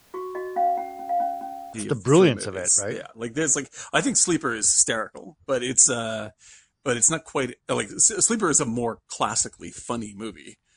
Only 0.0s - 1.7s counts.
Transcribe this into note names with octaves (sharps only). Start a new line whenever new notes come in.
F#4 C#6
F#4 D#5
C#4 F5
C#4 F#5
C#4
F5
C#4
C#4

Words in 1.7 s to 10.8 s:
That's the of brilliance of it, right? Yeah, like there's like I think Sleeper is hysterical, but it's uh, but it's not quite like Sleeper is a more classically funny movie.